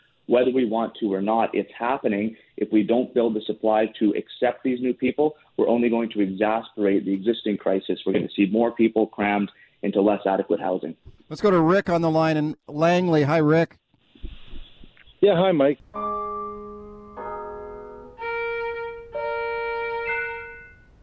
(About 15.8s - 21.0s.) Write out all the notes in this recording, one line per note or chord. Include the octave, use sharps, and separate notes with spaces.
G#3 D6
B2 G#4 A#5
A#4
A#4 D5
F#6 C7 E7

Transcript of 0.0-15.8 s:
whether we want to or not. It's happening. If we don't build the supply to accept these new people, we're only going to exasperate the existing crisis. We're going to see more people crammed into less adequate housing. Let's go to Rick on the line in Langley. Hi, Rick. Yeah, hi, Mike.